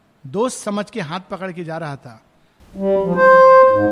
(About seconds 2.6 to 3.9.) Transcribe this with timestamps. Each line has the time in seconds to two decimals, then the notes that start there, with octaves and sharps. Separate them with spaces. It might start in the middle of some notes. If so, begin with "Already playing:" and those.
2.76 G3
3.03 F3
3.15 C5
3.71 G#2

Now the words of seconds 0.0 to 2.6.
दोस्त समझ के हाथ पकड़ के जा रहा था।